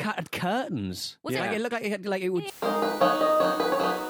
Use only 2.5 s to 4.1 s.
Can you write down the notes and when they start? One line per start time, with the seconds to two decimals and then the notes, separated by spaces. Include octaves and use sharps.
2.62 G#3 D#4 A#4
2.82 B4
3.00 F#3 B3 D#4 C#5
3.21 D#5
3.40 F#3 B3 D#4 C#5
3.60 B4
3.72 C#5
3.80 F#3 B3 D#4 B4